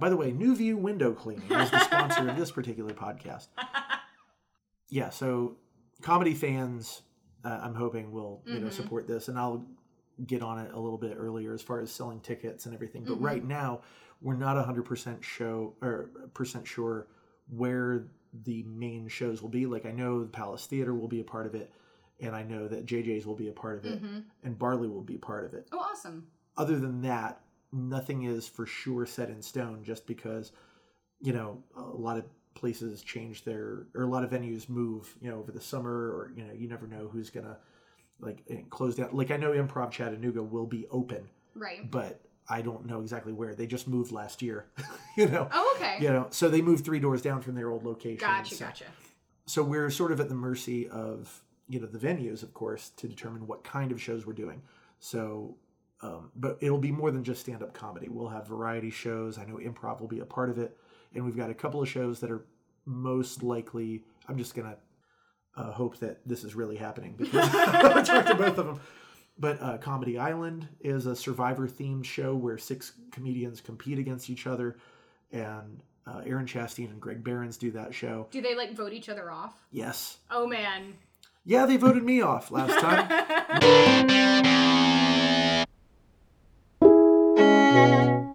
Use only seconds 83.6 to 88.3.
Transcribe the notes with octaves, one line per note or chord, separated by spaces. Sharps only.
A2 D3 D4 A#4 B4
C4
G3
E2
E4 G#4
G#3 C#4
B2